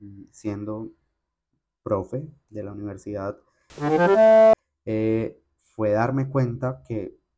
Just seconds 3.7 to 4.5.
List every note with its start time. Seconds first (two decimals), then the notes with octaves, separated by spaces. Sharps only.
3.79 D3
3.87 D#3
3.97 F3
4.05 G3
4.14 A3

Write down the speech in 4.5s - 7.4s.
fue darme cuenta que